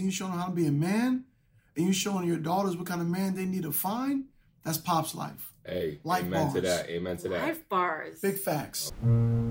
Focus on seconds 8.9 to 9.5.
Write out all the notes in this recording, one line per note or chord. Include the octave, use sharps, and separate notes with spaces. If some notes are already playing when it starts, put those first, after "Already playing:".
A#2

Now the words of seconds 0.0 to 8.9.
and you showing them how to be a man, and you showing your daughters what kind of man they need to find. That's Pops Life. Hey, Life amen to that. Amen to that. Life bars. Big facts.